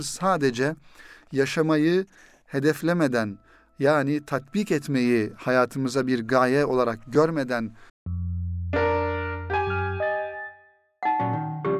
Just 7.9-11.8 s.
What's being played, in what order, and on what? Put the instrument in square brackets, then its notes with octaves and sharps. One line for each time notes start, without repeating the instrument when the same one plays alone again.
[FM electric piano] F2
[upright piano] D4 A#4
G4 G#5
[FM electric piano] F#2 F6
D#5 A6
[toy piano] D#4 F#5
[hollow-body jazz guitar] A#2 F#3 C#4
D#3
[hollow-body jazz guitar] C#3 F3 G3 [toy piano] G4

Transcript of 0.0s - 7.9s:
Sadece yaşamayı hedeflemeden yani tatbik etmeyi hayatımıza bir gaye olarak görmeden